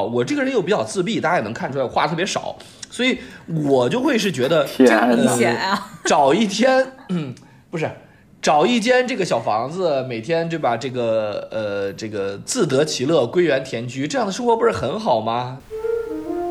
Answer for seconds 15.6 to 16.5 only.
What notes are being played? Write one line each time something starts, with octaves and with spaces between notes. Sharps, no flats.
A4
A#4
A4
D#4
F4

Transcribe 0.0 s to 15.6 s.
我这个人又比较自闭，大家也能看出来，我话特别少，所以我就会是觉得明显啊，找一天，嗯，不是。找一间这个小房子，每天对吧？这个呃，这个自得其乐，归园田居，这样的生活不是很好吗？